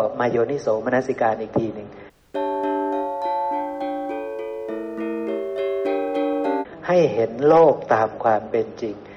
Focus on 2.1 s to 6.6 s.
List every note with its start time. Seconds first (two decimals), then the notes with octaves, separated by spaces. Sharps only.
2.34 D4 G4 C#5 E5 A5
2.63 D4 G4 C#5 E5 A5
2.92 F4 C#5 F5 A5
3.22 F4 C#5 F5 A5
3.51 D4 F4 C#5 G5
3.81 D4 F4 C#5 G5
4.09 F4 A4 C#5
4.39 F4 A4 C#5
4.68 A3 E4 A#4 E5
4.97 A3 E4 A#4 E5
5.27 G4 C#5 E5
5.56 G4 C#5 E5
5.85 D4 F4 A#4 C#5 G5
6.15 D4 F4 A#4 C#5 G5
6.44 C#4 G4 D5 F5 A5